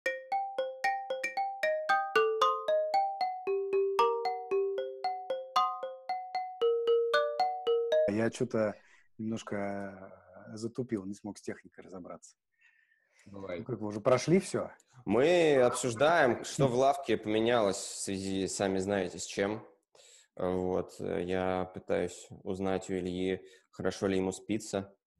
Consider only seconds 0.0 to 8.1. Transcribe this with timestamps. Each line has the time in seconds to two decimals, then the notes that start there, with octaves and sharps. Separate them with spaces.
0.06 C5 A#6 D7
0.32 G5
0.58 C5
0.84 G5 A#6 D7
1.10 C5
1.24 A#6 D7
1.37 G5
1.63 D#5 A#6 D7
1.89 G5 D#6 G6
2.16 A4 D6 F#6
2.41 C5 C6 D#6
2.68 D#5
2.94 G5
3.21 F#5
3.47 G4
3.73 G4
3.99 A#4 A#5 D6
4.25 F#5
4.51 G4
4.78 C5
5.04 F#5
5.30 C5
5.56 F#5 C6 D#6
5.83 C5
6.09 F#5
6.35 F#5
6.62 A#4
6.87 A#4
7.14 D5 D6 F#6
7.40 F#5
7.67 A#4
7.92 D#5